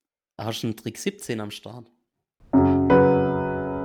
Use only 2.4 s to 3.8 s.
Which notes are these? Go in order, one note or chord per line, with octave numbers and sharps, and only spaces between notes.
F#2 C#3 F#3
C#3 F#3 B4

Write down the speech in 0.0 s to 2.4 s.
hast du einen Trick 17 am Start?